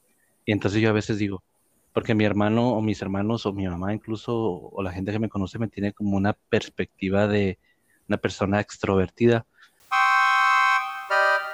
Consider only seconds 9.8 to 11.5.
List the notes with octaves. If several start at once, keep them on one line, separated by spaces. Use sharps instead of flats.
G5 C6 C#6 D#6 E6
G4 D5 D#5 B5 F6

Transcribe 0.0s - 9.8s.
Y entonces yo a veces digo, porque mi hermano o mis hermanos o mi mamá incluso o la gente que me conoce me tiene como una perspectiva de una persona extrovertida,